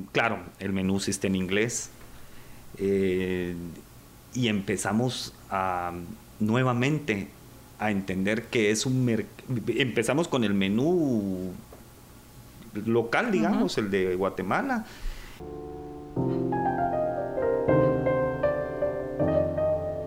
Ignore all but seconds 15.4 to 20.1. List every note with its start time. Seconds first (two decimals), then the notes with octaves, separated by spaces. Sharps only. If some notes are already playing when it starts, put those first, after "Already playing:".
Already playing: D2 F3
16.16 C2 C3 F3
16.52 G#5
16.65 G5
16.78 F5
16.93 D#5
17.17 D5
17.37 C5
17.42 A#4
17.67 D2 C3 D#3 C5
18.06 C5
18.43 D5
18.82 D5
19.19 F2 D#3 D5
19.28 D#5
19.35 D5
19.57 D#5